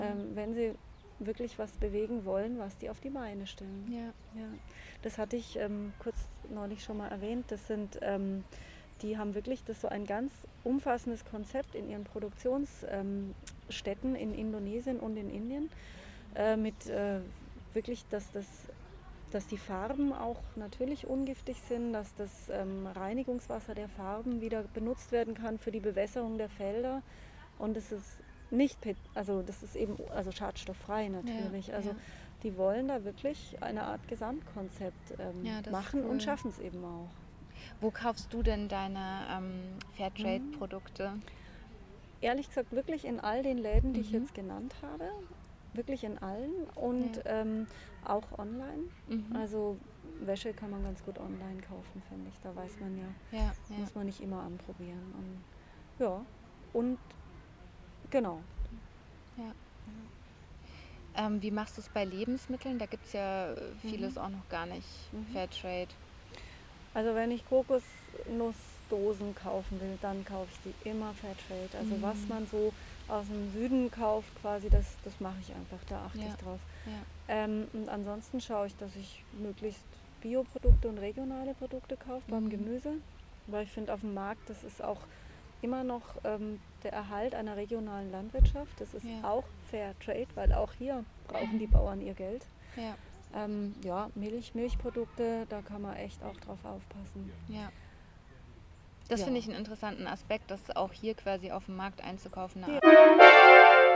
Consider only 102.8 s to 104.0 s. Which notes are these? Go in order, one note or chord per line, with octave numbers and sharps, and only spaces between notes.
D#4 E4 F#4 D#5
F#4 A4 C5 D5 F5 G5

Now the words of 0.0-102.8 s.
ähm, wenn sie wirklich was bewegen wollen, was die auf die Beine stellen. Ja. ja. Das hatte ich ähm, kurz neulich schon mal erwähnt. Das sind, ähm, die haben wirklich das so ein ganz umfassendes Konzept in ihren Produktionsstätten ähm, in Indonesien und in Indien äh, mit äh, wirklich, dass, das, dass die Farben auch natürlich ungiftig sind, dass das ähm, Reinigungswasser der Farben wieder benutzt werden kann für die Bewässerung der Felder. Und es ist nicht, also das ist eben also schadstofffrei natürlich. Ja, also ja. die wollen da wirklich eine Art Gesamtkonzept ähm, ja, machen cool. und schaffen es eben auch. Wo kaufst du denn deine ähm, Fairtrade-Produkte? Ehrlich gesagt, wirklich in all den Läden, die mhm. ich jetzt genannt habe wirklich in allen und ja. ähm, auch online. Mhm. Also Wäsche kann man ganz gut online kaufen, finde ich. Da weiß man ja, ja, ja, muss man nicht immer anprobieren. Und, ja, und genau. Ja. Ähm, wie machst du es bei Lebensmitteln? Da gibt es ja vieles mhm. auch noch gar nicht. Mhm. Fairtrade. Also wenn ich Kokosnuss Dosen kaufen will, dann kaufe ich die immer Fairtrade. Also mhm. was man so aus dem Süden kauft, quasi, das, das mache ich einfach, da achte ja. ich drauf. Ja. Ähm, und ansonsten schaue ich, dass ich möglichst Bioprodukte und regionale Produkte kaufe beim mhm. Gemüse, weil ich finde auf dem Markt, das ist auch immer noch ähm, der Erhalt einer regionalen Landwirtschaft. Das ist ja. auch Fair Trade, weil auch hier brauchen die Bauern ihr Geld. Ja. Ähm, ja, Milch, Milchprodukte, da kann man echt auch drauf aufpassen. Ja. Das ja. finde ich einen interessanten Aspekt, dass auch hier quasi auf dem Markt einzukaufen eine ja.